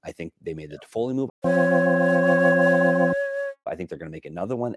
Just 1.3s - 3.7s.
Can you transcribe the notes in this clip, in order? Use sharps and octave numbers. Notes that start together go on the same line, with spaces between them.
F3 C4 C#5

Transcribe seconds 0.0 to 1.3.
I think they made the Toffoli move.